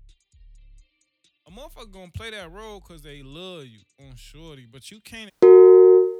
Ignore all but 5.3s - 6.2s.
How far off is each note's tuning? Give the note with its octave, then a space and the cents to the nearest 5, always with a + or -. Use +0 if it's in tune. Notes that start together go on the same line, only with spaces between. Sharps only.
F#4 +0 A#4 -25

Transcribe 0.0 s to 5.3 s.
a motherfucker gonna play that role because they love you on shorty, but you can't